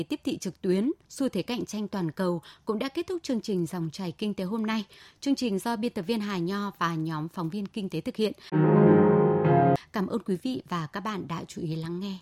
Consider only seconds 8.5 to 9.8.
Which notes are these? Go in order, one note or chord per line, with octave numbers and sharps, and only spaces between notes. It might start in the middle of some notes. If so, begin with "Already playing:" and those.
D#3 F#3
F3 G#3
F3 G#3
D#3 F#3
C#3 F3